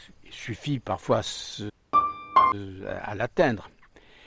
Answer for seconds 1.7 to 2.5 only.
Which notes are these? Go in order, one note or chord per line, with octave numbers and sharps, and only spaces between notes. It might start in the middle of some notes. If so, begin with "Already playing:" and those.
D6
C6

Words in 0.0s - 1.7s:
suffit parfois